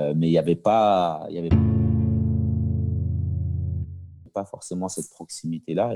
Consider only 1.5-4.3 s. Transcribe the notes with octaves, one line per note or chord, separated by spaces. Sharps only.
F2 A2 C#3 A3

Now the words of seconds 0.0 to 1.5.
mais il n'y avait pas,